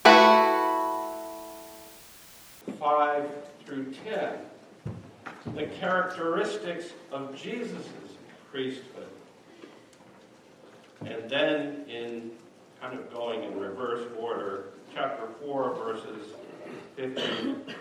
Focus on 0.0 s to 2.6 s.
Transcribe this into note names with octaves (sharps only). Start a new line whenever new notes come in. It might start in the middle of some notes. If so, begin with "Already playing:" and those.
A3 E4 F#4 B4 B5